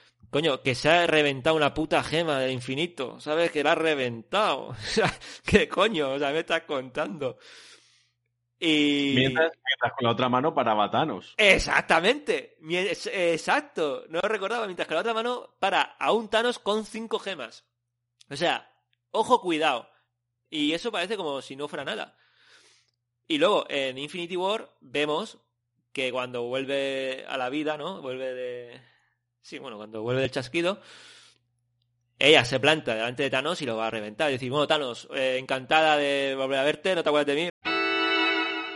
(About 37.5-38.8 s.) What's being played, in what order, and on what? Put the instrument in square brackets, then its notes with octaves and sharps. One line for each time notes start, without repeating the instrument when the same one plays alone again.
[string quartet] E4 G4 A4 F#5 E6 F#6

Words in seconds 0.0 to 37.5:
coño, que se ha reventado una puta gema del infinito. ¿Sabes? Que la ha reventado. O sea, ¿qué coño? O sea, me estás contando. Y... Mientras, mientras con la otra mano para Batanos. Exactamente. Exacto. No lo recordaba. Mientras que la otra mano para a un Thanos con cinco gemas. O sea, ojo, cuidado. Y eso parece como si no fuera nada. Y luego, en Infinity War, vemos que cuando vuelve a la vida, ¿no? Vuelve de... Sí, bueno, cuando vuelve del chasquido, ella se planta delante de Thanos y lo va a reventar. Y decir, bueno, Thanos, eh, encantada de volver a verte, no te acuerdas de mí,